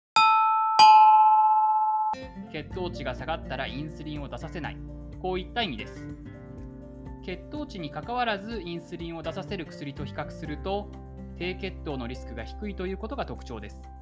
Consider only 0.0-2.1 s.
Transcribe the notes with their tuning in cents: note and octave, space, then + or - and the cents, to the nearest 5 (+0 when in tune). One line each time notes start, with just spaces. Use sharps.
A5 +0 E6 +0
A5 -35 C6 -5